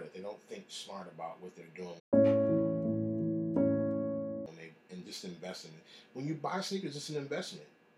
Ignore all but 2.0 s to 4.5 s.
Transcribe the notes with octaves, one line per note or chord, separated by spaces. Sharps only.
A2 C#4 C#5
E3
A2
E3
A2 C#4 C#5